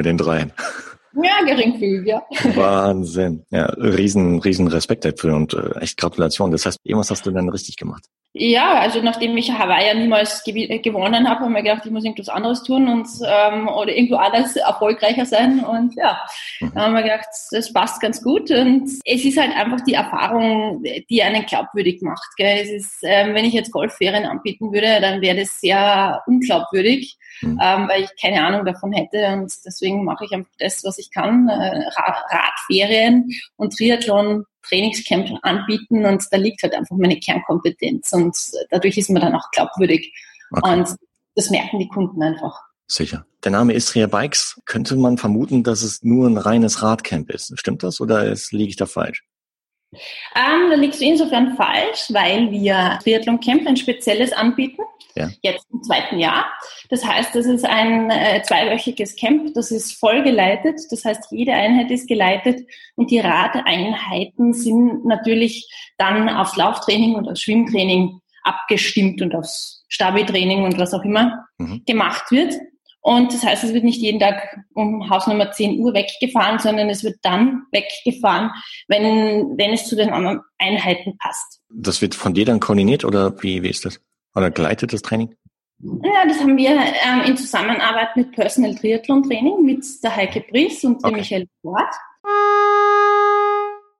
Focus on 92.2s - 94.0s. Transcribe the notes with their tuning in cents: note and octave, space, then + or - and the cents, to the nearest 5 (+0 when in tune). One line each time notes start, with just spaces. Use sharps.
G#4 -15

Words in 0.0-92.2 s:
den dreien. Ja, geringfügig, ja. Wahnsinn. Ja, riesen, riesen Respekt dafür und äh, echt Gratulation. Das heißt, irgendwas hast du dann richtig gemacht. Ja, also nachdem ich Hawaii ja niemals gew gewonnen habe, habe ich mir gedacht, ich muss irgendwas anderes tun und ähm, oder irgendwo alles erfolgreicher sein. Und ja, mhm. dann haben wir gedacht, das passt ganz gut. Und es ist halt einfach die Erfahrung, die einen glaubwürdig macht. Gell? Es ist, ähm, wenn ich jetzt Golfferien anbieten würde, dann wäre das sehr unglaubwürdig mhm. ähm, weil ich keine Ahnung davon hätte. Und deswegen mache ich einfach das, was ich kann. Äh, Radferien und Triathlon Trainingscamp anbieten und da liegt halt einfach meine Kernkompetenz und dadurch ist man dann auch glaubwürdig. Okay. Und das merken die Kunden einfach. Sicher. Der Name Istria Bikes, könnte man vermuten, dass es nur ein reines Radcamp ist. Stimmt das oder ist, liege ich da falsch? Ähm, da liegst du insofern falsch, weil wir Triathlon Camp ein spezielles anbieten. Ja. Jetzt im zweiten Jahr. Das heißt, das ist ein äh, zweiwöchiges Camp, das ist voll geleitet. Das heißt, jede Einheit ist geleitet und die Radeinheiten sind natürlich dann aufs Lauftraining und aufs Schwimmtraining abgestimmt und aufs Stabi-Training und was auch immer mhm. gemacht wird. Und das heißt, es wird nicht jeden Tag um Hausnummer 10 Uhr weggefahren, sondern es wird dann weggefahren, wenn, wenn es zu den anderen Einheiten passt. Das wird von dir dann koordiniert oder wie, wie ist das? Oder gleitet das Training? Ja, das haben wir ähm, in Zusammenarbeit mit Personal Triathlon Training mit der Heike Bries und dem okay. Michael Bort.